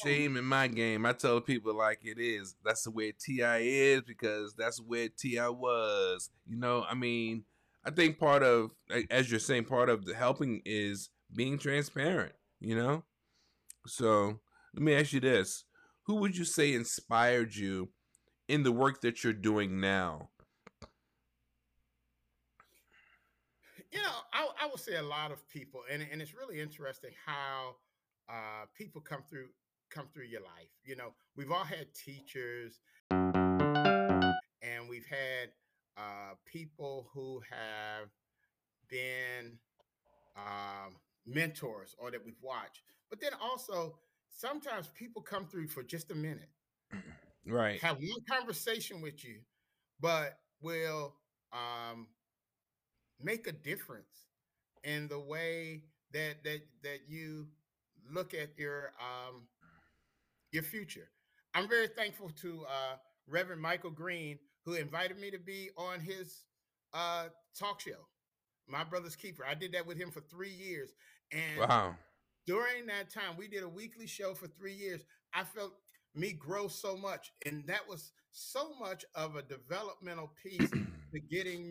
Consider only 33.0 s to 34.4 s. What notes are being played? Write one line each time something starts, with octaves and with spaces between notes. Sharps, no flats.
F#2
F#2
D3
F#5
G3 F5
F#2
F#5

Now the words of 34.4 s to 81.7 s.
and we've had uh, people who have been um, mentors or that we've watched. But then also, sometimes people come through for just a minute, right? Have one conversation with you, but will um, make a difference in the way that that that you look at your um your future. I'm very thankful to uh Reverend Michael Green who invited me to be on his uh talk show, My Brother's Keeper. I did that with him for 3 years and Wow. During that time we did a weekly show for 3 years. I felt me grow so much and that was so much of a developmental piece to getting